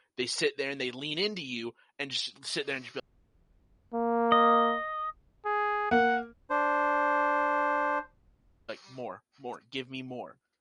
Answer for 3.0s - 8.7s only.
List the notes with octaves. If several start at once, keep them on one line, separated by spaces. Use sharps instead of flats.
A#3
D#5
G#4
A#3 F#5
D4 C5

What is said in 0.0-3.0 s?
they sit there and they lean into you and just sit there and just be